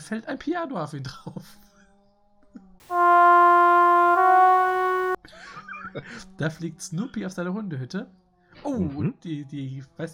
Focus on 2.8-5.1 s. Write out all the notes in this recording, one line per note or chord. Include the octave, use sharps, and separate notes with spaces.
F4
F#4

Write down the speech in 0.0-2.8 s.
fällt ein Piano auf ihn drauf.